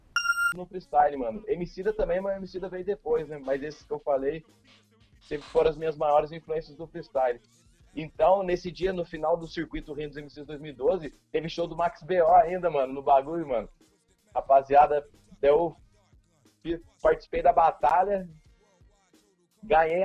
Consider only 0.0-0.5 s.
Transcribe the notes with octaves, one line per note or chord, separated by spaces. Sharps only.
F6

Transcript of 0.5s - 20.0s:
no freestyle, mano. Emicida também, mas Emicida veio depois, né? Mas esses que eu falei sempre foram as minhas maiores influências do freestyle. Então, nesse dia, no final do circuito Rio dos MCs 2012, teve show do Max B.O. ainda, mano, no bagulho, mano. Rapaziada, eu participei da batalha, ganhei